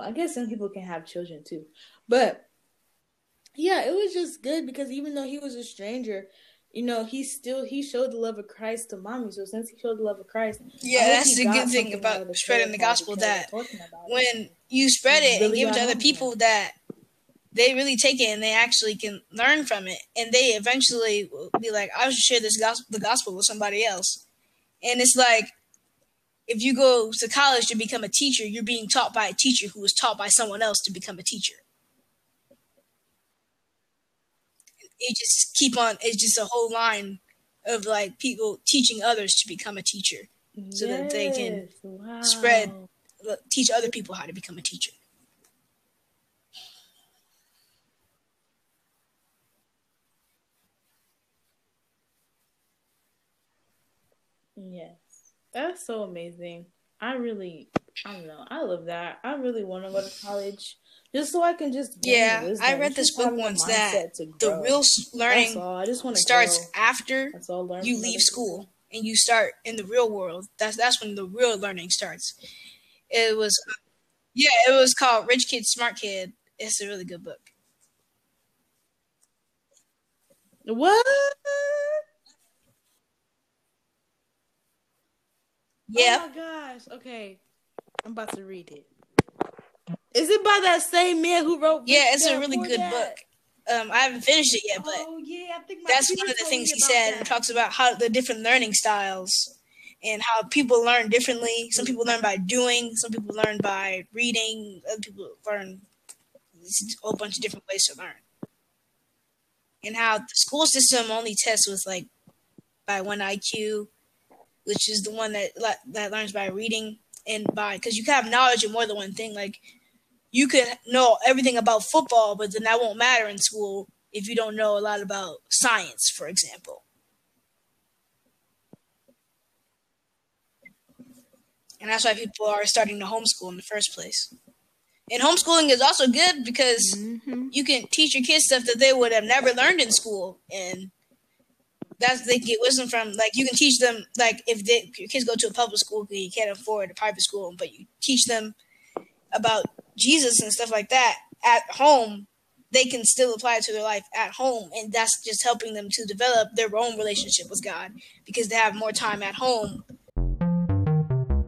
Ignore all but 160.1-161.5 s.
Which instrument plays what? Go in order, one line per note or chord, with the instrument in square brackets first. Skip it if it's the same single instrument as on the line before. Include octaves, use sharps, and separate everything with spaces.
[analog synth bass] F1
F3
G2
D#3
C3
C#2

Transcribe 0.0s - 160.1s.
I guess some people can have children too, but yeah, it was just good because even though he was a stranger, you know, he still he showed the love of Christ to mommy. So since he showed the love of Christ, yeah, that's the good thing about spreading the gospel. That when you spread it really and give it to other people, that they really take it and they actually can learn from it. And they eventually will be like i should share this gospel the gospel with somebody else. And it's like if you go to college to become a teacher you're being taught by a teacher who was taught by someone else to become a teacher. It just keep on it's just a whole line of like people teaching others to become a teacher so yes, that they can wow. spread teach other people how to become a teacher Yes. That's so amazing. I really, I don't know. I love that. I really want to go to college just so I can just yeah. I read this book once that the real learning I just want starts grow. after you leave school and you start in the real world. That's that's when the real learning starts. It was, yeah, it was called Rich Kid Smart Kid. It's a really good book. What? Yeah. Oh my gosh. Okay. I'm about to read it. Is it by that same man who wrote? Yeah, it's a really good that? book. Um, I haven't finished it yet, but oh, yeah, I think that's one of the things he said. That. It talks about how the different learning styles and how people learn differently. Some people learn by doing. Some people learn by reading. Other people learn a whole bunch of different ways to learn. And how the school system only tests with like by one IQ which is the one that that learns by reading and by because you can have knowledge in more than one thing. Like you can know everything about football, but then that won't matter in school if you don't know a lot about science, for example. And that's why people are starting to homeschool in the first place. And homeschooling is also good because mm-hmm. you can teach your kids stuff that they would have never learned in school. And that's they get wisdom from. Like you can teach them like if they, your kids go to a public school you can't afford a private school, but you teach them about Jesus and stuff like that at home. They can still apply it to their life at home, and that's just helping them to develop their own relationship with God because they have more time at home